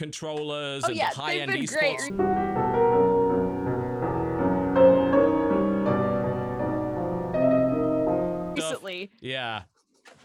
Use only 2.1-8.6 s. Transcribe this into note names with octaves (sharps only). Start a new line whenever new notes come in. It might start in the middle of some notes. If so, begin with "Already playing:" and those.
Already playing: G3
E2 F#4
G4
B2 A4
A#4
F#2 A#4
F#2
B2
E2
F#2
F#2 C5
D#3 C#5
G3
B2 D5
B2
G#2 D5
F3
C3 D#5
E5
D#5
D#3
F3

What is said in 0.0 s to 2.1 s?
controllers Oh and yeah, the high they've end been esports great stuff.